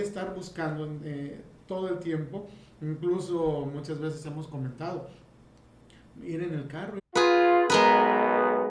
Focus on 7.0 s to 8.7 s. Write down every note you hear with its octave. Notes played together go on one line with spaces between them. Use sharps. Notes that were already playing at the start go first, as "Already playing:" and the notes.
F4 G#4 B4
B1 G#3 B3 A#4 B4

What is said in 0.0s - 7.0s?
a estar buscando eh, todo el tiempo, incluso muchas veces hemos comentado, ir en el carro,